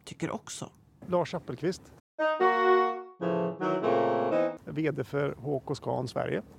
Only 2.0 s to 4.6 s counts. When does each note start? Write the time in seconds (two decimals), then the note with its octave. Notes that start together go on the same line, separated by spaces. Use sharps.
2.19 D#4
2.40 A#3 F#4
3.21 A2 C#3 E3 F3
3.60 D#3 E3 F#3
3.82 A#2 C#3 A3 A#3 C4
4.31 E3 B3 C4 D#4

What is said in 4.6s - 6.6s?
VD för HK Scan Sverige.